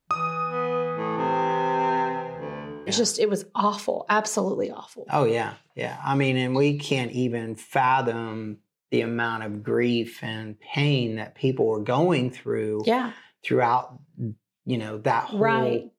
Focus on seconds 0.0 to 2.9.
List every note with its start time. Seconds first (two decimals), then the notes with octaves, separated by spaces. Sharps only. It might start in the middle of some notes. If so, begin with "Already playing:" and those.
0.11 E3 D#6
0.48 B3
0.96 A2
1.18 C3
2.35 D2